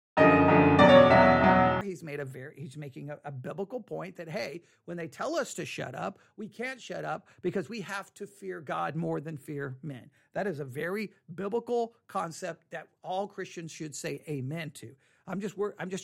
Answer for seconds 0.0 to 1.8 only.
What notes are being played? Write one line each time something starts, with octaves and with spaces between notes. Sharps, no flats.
F#2 D3 F3 A3 D#5
F#2 D3 F3 A3
E2 B2 F#3 D5
C#5
E2 B2 F#3 E5
E2 B2 F#3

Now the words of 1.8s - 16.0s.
he's made a very he's making a, a, biblical point that hey, when they tell us to shut up, we can't shut up because we have to fear God more than fear men. That is a very biblical concept that all Christians should say amen to. I'm just I'm just